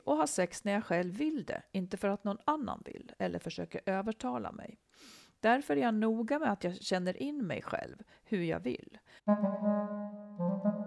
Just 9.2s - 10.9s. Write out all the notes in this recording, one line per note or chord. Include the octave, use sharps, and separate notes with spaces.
G#3
G3
G#3
F3
G3
G#3